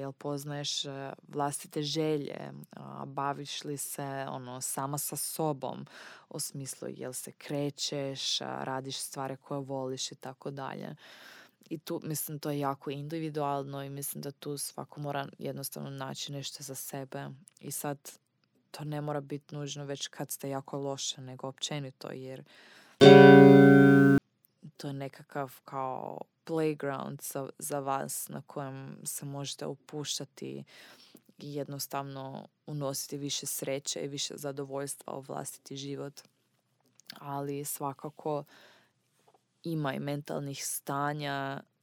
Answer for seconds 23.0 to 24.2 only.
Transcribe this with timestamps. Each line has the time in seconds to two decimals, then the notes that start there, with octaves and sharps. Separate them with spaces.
23.01 C#3 G3 F#5